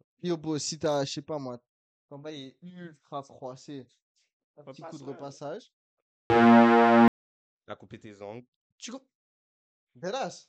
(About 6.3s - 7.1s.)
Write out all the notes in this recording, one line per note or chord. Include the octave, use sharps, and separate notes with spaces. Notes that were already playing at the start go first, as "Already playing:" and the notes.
Already playing: A#2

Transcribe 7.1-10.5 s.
T'as coupé tes ongles, Tu. co- Dégueulasse.